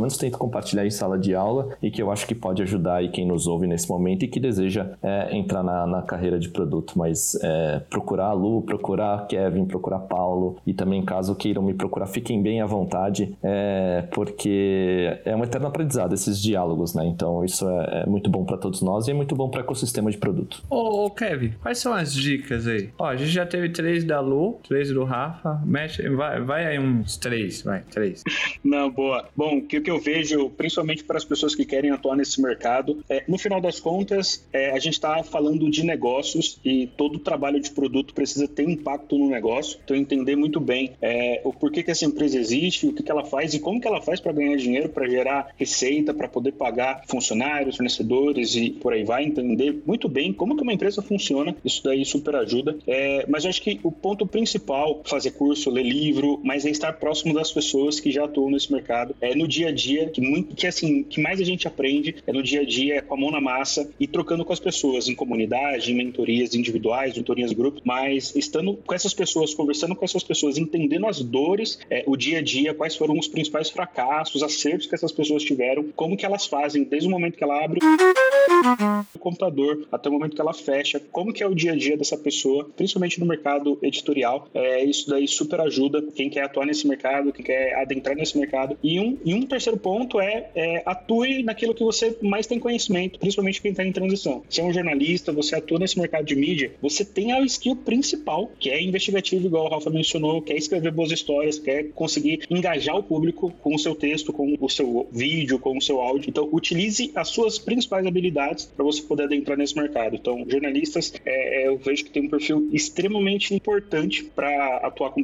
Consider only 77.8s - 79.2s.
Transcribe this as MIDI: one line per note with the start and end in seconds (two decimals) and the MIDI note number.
77.81 77.94 63
77.99 78.11 66
78.16 78.28 72
78.31 78.48 73
78.49 78.61 65
78.63 78.73 59
78.79 79.00 56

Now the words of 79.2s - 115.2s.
o computador até o momento que ela fecha, como que é o dia a dia dessa pessoa, principalmente no mercado editorial. É, isso daí super ajuda quem quer atuar nesse mercado, quem quer adentrar nesse mercado. E um, e um terceiro ponto é, é atue naquilo que você mais tem conhecimento, principalmente quem está em transição. Se é um jornalista, você atua nesse mercado de mídia, você tem a skill principal, que é investigativo, igual o Rafa mencionou, quer escrever boas histórias, quer conseguir engajar o público com o seu texto, com o seu vídeo, com o seu áudio. Então, utilize as suas principais habilidades para você poder adentrar nesse mercado. Então, jornalistas, é, é, eu vejo que tem um perfil extremamente importante para atuar com